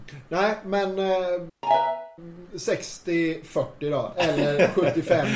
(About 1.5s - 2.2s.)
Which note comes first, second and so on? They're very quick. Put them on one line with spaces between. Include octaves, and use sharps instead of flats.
A#5 G#5 E5 B4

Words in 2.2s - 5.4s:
60-40 då. Eller 75-25.